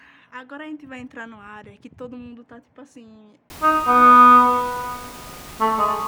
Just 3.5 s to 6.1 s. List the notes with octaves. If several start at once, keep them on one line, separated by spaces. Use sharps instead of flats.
D#4
B3
A3
G#3